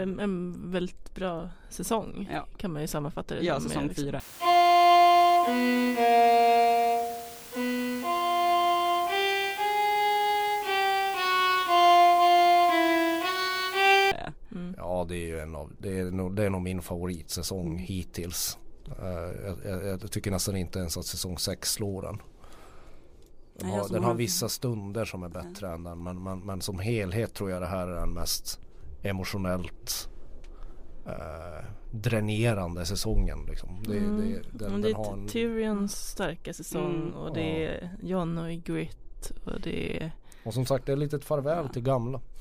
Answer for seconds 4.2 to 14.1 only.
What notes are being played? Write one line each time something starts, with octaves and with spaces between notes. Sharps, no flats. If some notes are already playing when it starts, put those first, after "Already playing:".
F4
B3
A#3
B3
F4
G4
G#4
G4
F#4
F4
F4
E4
F#4
G4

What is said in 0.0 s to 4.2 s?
en, en väldigt bra säsong Ja. kan man ju sammanfatta det Ja säsong med, liksom. 4